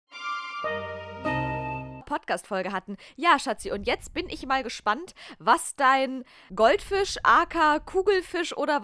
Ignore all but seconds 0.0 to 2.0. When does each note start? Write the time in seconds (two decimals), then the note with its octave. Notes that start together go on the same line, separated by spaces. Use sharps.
0.12 C6 D6 F6
0.64 F#2 G3 A#4 D#5
1.25 C2 C3 C4 D#4 D#5 A5